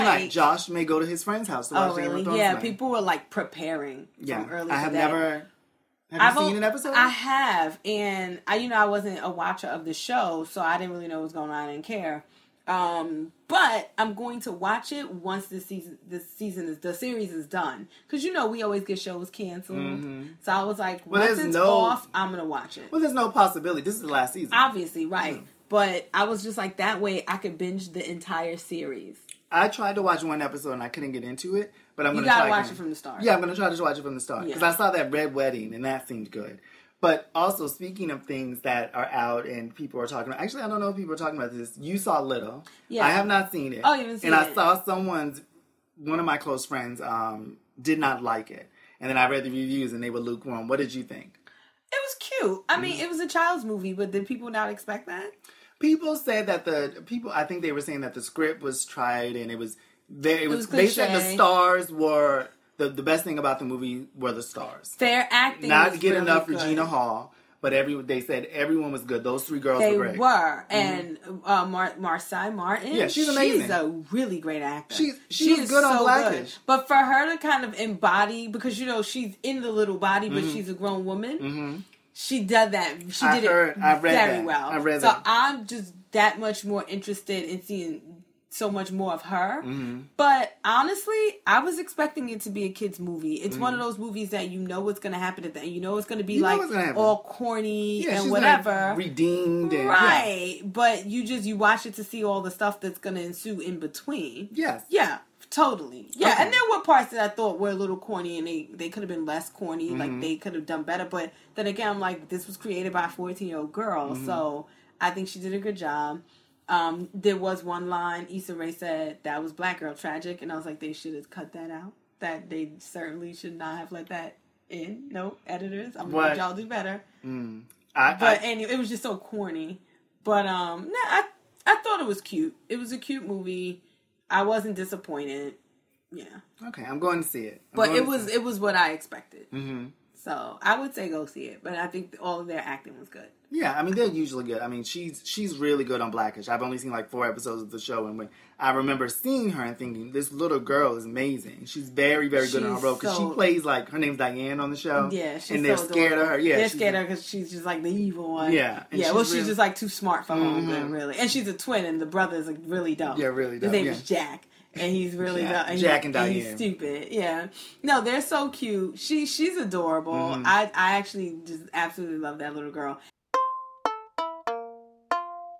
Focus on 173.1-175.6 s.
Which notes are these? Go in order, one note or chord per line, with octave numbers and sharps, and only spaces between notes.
C5
A4
E4
A#3
F4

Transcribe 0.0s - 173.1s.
Tonight, Josh may go to his friend's house to watch oh, really? Yeah, tonight. people were like preparing Yeah, from early I have today. never. Have I've you seen an episode? I have, and I, you know, I wasn't a watcher of the show, so I didn't really know what was going on. I didn't care. Um, but I'm going to watch it once this season, this season is the series is done, because you know we always get shows canceled. So I was like, Mm-hmm. Well, once it's no- off, I'm gonna watch it. well, there's no possibility. This is the last season. Obviously, right? But I was just like that way I could binge the entire series. I tried to watch one episode and I couldn't get into it, but I'm You gonna gotta watch again. it from the start. Yeah, I'm gonna try to watch it from the start because Yeah. I saw that Red Wedding and that seemed good. But also, speaking of things that are out and people are talking about, actually, I don't know if people are talking about this. You saw Little. Yeah. I have not seen it. Oh, you haven't seen And I saw someone's, one of my close friends, um, did not like it. And then I read the reviews and they were lukewarm. What did you think? It was cute. I mean, it was a child's movie, but did people not expect that? People said that the people. I think they were saying that the script was tried and it was. They, it was. was they said the stars were the the best thing about the movie were the stars. Fair acting. Not get really enough good. Regina Hall, but every they said everyone was good. Those three girls They were great. were, mm-hmm. and uh, Mar- Marsai Martin. Yeah, she's amazing. She's a really great actor. She's- she was good on Blackish. But for her to kind of embody, because you know she's in the little body, but mm-hmm. she's a grown woman. Mm-hmm. She did that. She Mm-hmm. I did heard- it I read very that. well. I read so that. I'm just that much more interested in seeing so much more of her. Mm-hmm. But honestly, I was expecting it to be a kids movie. It's one of those movies that you know what's going to happen at the end. You know it's going to be Mm-hmm. You like what's gonna happen. all corny Yeah, and whatever. Redeemed and Right, but you just you watch it to see all the stuff that's going to ensue in between. Yes. Yeah, totally. Yeah, Okay. and there were parts that I thought were a little corny, and they they could have been less corny. Mm-hmm. Like they could have done better. But then again, I'm like, this was created by a 14 year old girl, Mm-hmm. so I think she did a good job. Um, there was one line Issa Rae said that was black girl tragic, and I was like, they should have cut that out. That they certainly should not have let that in. No editors. I'm What? y'all do better. Mm. I, But I, anyway, it was just so corny. But um, nah, I I thought it was cute. It was a cute movie. I wasn't disappointed. Yeah, okay, I'm going to see it. I'm but it was see it was what I expected. hmm So I would say go see it. But I think all of their acting was good. Yeah, I mean they're usually good. I mean she's she's really good on Blackish. I've only seen like four episodes of the show, and when I remember seeing her and thinking this little girl is amazing. She's very very good on her role because so- she plays like her name's Diane on the show. Yeah, she's and they're so scared of her. Yeah, they're scared of her because she's just like the evil one. Yeah, and yeah. she's well, she's just like too smart for Mhm. Homegirl, really. And she's a twin, and the brother's like really dumb. Yeah, really dumb, His name yeah. is Jack, and he's really Jack- dumb. Jack and He's Diane. stupid. Yeah. No, they're so cute. She she's adorable. Mhm. I I actually just absolutely love that little girl.